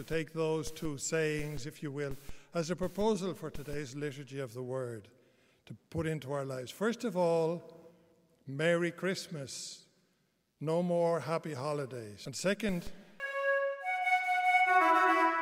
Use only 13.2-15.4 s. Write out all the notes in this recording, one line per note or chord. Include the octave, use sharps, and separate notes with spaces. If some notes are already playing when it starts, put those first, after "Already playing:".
Already playing: C#5
F#5
F#5
F#5
F#5
F#4
E4
F#4
E4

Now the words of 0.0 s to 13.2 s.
take those two sayings, if you will, as a proposal for today's liturgy of the word to put into our lives. First of all, Merry Christmas. No more happy holidays. And second,